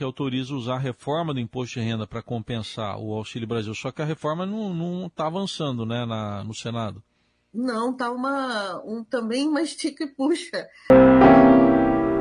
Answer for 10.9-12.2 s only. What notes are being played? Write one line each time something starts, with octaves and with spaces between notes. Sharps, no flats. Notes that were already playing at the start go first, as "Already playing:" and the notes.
Already playing: C2 C3 G3 A#3 C4
E3 A#3 C#4 E4 G4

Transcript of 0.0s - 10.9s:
autoriza usar a reforma do imposto de renda para compensar o Auxílio Brasil. Só que a reforma não está avançando né, na, no Senado. Não, está uma, um, também uma estica e puxa,